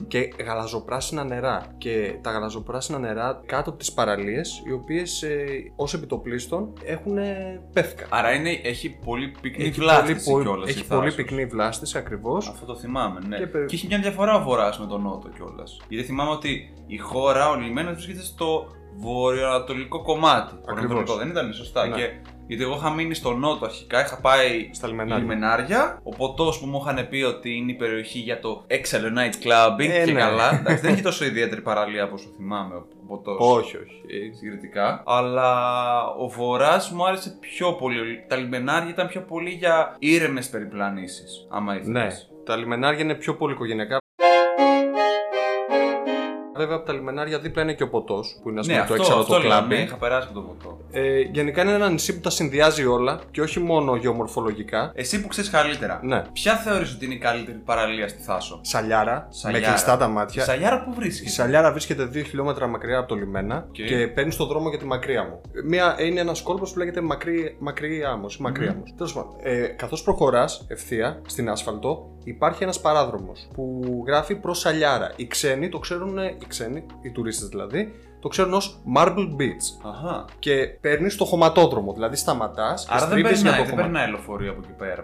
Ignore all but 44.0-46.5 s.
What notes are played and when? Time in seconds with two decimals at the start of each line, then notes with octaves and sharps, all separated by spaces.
44.20 F4 C5 F5 G#5
44.57 C#4 G#4 C#5 G#5
44.94 G#4 D#5 G#5
45.32 G4 C5 D#5
45.69 A#3 C#4 G#4 C#5 G#5
46.06 C4 D#4 G#4 D#5